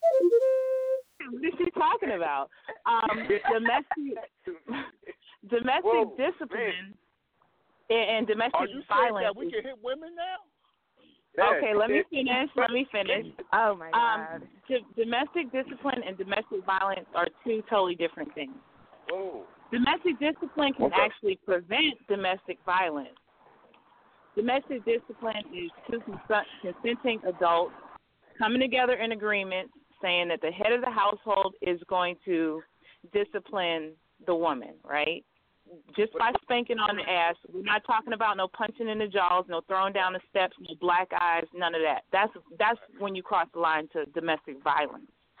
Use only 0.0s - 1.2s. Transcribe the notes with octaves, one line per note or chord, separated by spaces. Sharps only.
E5
C5
F4
A#4
C5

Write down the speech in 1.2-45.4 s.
What is she talking about? Um, domestic domestic Whoa, discipline and, and domestic Are you saying violence. that we can hit women now? okay, let me finish. Let me finish. Oh my God. Um, d- domestic discipline and domestic violence are two totally different things. Whoa. Domestic discipline can Okay. actually prevent domestic violence. Domestic discipline is two cons- consenting adults coming together in agreement saying that the head of the household is going to discipline the woman, right? Just by spanking on the ass. We're not talking about no punching in the jaws, no throwing down the steps, no black eyes, none of that. That's that's when you cross the line to domestic violence.